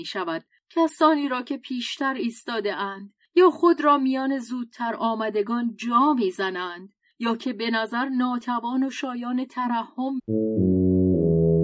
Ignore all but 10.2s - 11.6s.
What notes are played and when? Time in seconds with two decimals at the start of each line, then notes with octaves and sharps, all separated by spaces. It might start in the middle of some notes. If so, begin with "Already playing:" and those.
10.28 A2
10.58 F#2
11.15 E2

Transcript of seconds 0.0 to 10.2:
می شود کسانی را که پیشتر ایستاده اند یا خود را میان زودتر آمدگان جا می‌زنند یا که به نظر ناتوان و شایان ترحم